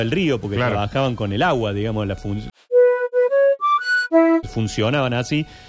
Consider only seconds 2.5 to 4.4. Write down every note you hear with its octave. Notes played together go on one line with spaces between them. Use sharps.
B4
B4
C#5
D6
F#6
E4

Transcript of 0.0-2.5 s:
el río, porque Claro. trabajaban con el agua, digamos, la fun-